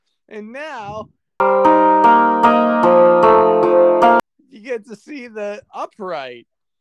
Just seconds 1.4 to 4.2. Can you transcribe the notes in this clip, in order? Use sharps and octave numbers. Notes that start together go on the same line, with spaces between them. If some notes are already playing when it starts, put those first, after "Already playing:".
Already playing: G3 A#4 C5
D#4
A#3
A#3 D#5
F3
A3
F3
A#3 F5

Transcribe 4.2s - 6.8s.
you get to see the upright